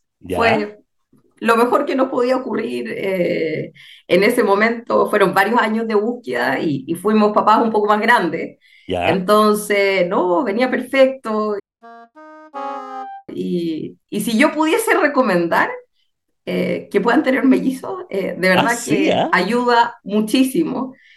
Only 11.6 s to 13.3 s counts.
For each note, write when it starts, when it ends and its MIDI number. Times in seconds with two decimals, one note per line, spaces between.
11.83 12.04 58
12.16 12.47 63
12.55 13.02 60
12.55 12.78 61
12.55 13.02 68
12.87 13.18 79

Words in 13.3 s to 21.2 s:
Y, y, si yo pudiese recomendar que puedan tener mellizos, de verdad ¿Ah, que ayuda muchísimo.